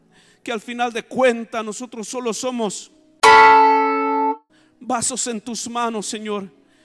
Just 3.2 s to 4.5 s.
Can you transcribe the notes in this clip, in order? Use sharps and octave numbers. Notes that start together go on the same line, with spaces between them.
C#4 A4 B5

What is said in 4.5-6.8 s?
vasos en tus manos, Señor